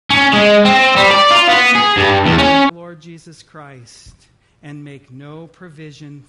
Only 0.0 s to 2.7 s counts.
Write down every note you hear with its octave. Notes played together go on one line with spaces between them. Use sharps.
C#4
G#3
C4
G3
D5
F4
B3
G#4
G2
E2
C#4